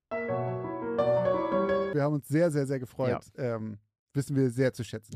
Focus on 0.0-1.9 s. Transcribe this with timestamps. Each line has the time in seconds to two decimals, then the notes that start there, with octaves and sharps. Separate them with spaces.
0.11 A#3 E5
0.28 B2 C#5
0.46 F#3
0.64 E4
0.82 A#3
0.98 B2 D5
1.16 F#3
1.25 C#5
1.34 E4
1.52 G3 C#5
1.69 C#5